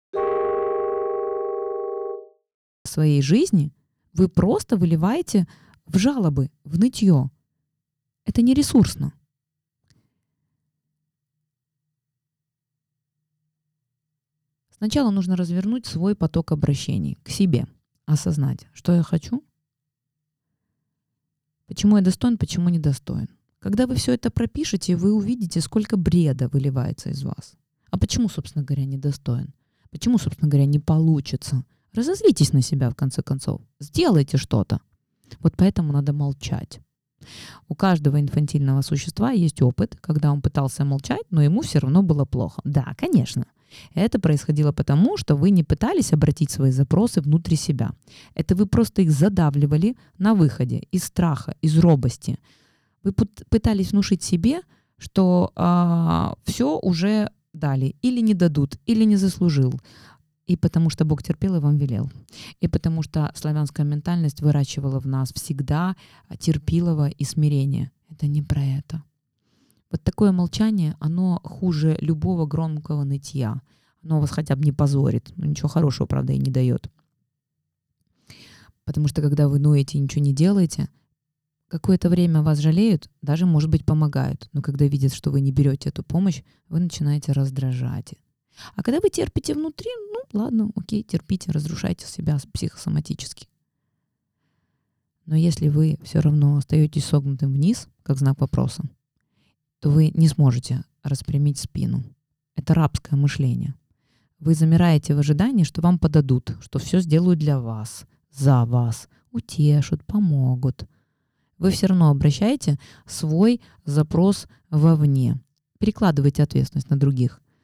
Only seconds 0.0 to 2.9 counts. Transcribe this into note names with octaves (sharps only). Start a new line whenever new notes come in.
G4 G#4 A#4 D#5 G5 C#6